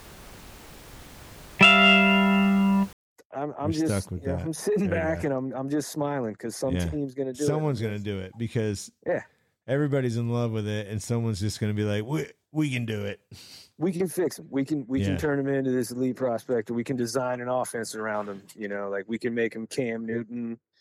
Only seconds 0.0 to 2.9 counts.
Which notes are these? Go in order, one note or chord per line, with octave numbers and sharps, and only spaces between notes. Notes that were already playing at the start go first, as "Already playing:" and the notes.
G3 E5 F5